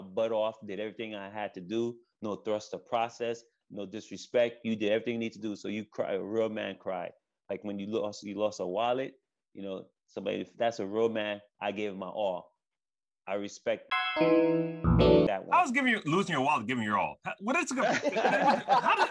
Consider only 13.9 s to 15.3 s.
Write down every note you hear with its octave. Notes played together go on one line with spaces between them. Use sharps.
F#5 C6 E6 G#6
E3 D#4
A#1 E2
D3 E3 F#3 A3 D4